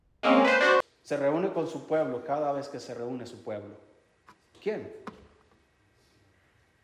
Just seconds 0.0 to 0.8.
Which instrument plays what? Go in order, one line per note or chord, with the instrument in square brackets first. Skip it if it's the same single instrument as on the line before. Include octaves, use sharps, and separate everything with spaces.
[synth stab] G#3 A#3 C4 C#4
B4 C5
D4 F#4 C5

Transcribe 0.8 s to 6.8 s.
se reúne con su pueblo cada vez que se reúne su pueblo? ¿Quién?